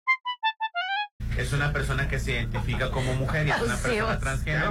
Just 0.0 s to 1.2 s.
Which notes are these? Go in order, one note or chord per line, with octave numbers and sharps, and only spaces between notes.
C6
B5
A5
A5
F5
F#5
G5
G#5